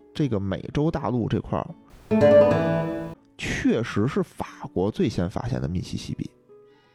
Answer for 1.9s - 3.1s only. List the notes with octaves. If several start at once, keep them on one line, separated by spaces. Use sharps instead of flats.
A3
D3
D4
B3
E3